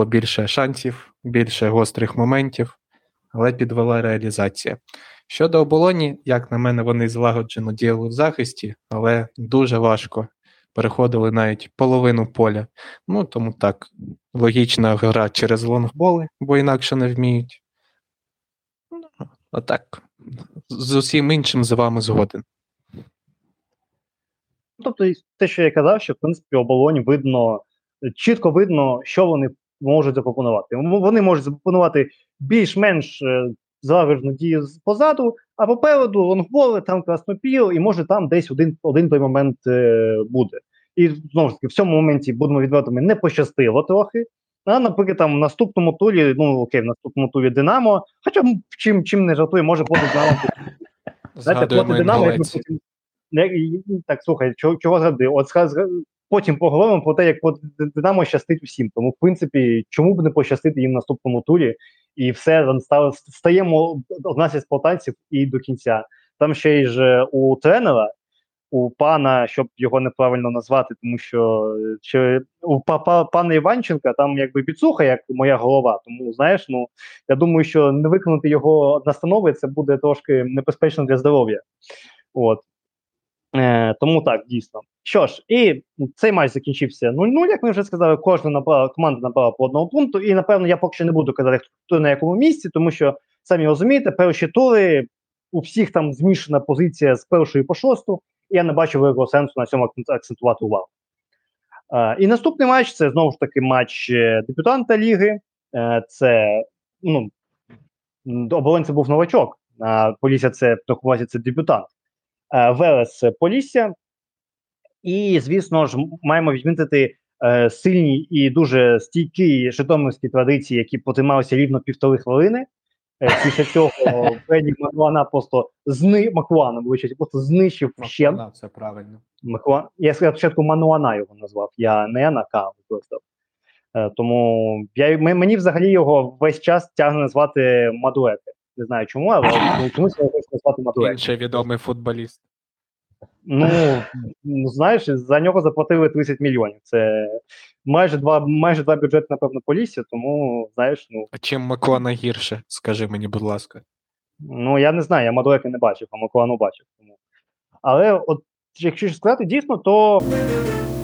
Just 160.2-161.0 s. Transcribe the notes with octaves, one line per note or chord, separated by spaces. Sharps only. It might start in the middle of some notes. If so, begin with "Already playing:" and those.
Already playing: C2 A#2 A3 C4 D#4
C5
A#4
A4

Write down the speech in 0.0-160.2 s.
більше шансів, більше гострих моментів, але підвела реалізація. Щодо оболоні, як на мене, вони злагоджено діяли в захисті, але дуже важко переходили навіть половину поля. Ну тому так, логічна гра через лонгболи, бо інакше не вміють. Ну, а так, з усім іншим з вами згоден. Тобто, те, що я казав, що в принципі оболонь видно, чітко видно, що вони можуть запропонувати. Вони можуть запропонувати більш-менш е, злагоджену дію позаду, а попереду лонгболи, там краснопіл, і може там десь один один той момент е, буде. І знову ж таки, в цьому моменті будемо відвертими, не пощастило трохи. А, наприклад, там в наступному турі, ну окей, в наступному турі Динамо, хоча чим чим не жартує, може проти Динамо. Знаєте, проти Динамо, як ми потім. Так, слухай, чого чого згади? От потім поговоримо про те, як Динамо щастить усім. Тому, в принципі, чому б не пощастити їм в наступному турі, і все стаємо одна з спортанців і до кінця. Там ще й ж у тренера у пана, щоб його неправильно назвати, тому що чи у пана Іванченка там якби підсуха, як моя голова. Тому знаєш, ну я думаю, що не виконати його настанови це буде трошки небезпечно для здоров'я. От. Е, Тому так, дійсно. Що ж, і цей матч закінчився 0-0, як ми вже сказали, кожна набрала, команда набрала по одному пункту. І напевно я поки що не буду казати, хто на якому місці, тому що самі розумієте, перші тури у всіх там змішана позиція з першої по шосту я не бачу великого сенсу на цьому акцентувати увагу. Uh, і наступний матч це знову ж таки матч е, дебютанта ліги. Uh, це ну, оборонця був новачок. Uh, Полісся це в це дебютант. Велес Полісся. І, звісно ж, маємо відмітити сильні і дуже стійкі житомирські традиції, які потрималися рівно півтори хвилини. Е, після цього Бенні Маклана просто зни Маклана, вибачайте, просто знищив ще. Це правильно. Маклан... Я спочатку Мануана його назвав, я не на К використав. Е, тому я, мені взагалі його весь час тягне назвати Мадуети. Не знаю чому, але чомусь я хочу назвати Мадуети. Інший відомий футболіст. Ну, ну, знаєш, за нього заплатили 30 мільйонів. Це майже два майже два бюджети, напевно, Полісся, тому знаєш, ну. А чим Маклана гірше, скажи мені, будь ласка. Ну, я не знаю, я Мадуеки не бачив, а Маклану бачив. Тому. Але от, якщо сказати дійсно, то